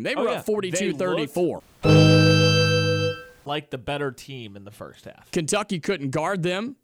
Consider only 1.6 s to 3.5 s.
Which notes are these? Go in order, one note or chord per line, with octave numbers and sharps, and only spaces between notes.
G#2 D#3 B4 E6 G6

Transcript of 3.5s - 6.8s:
like the better team in the first half. Kentucky couldn't guard them.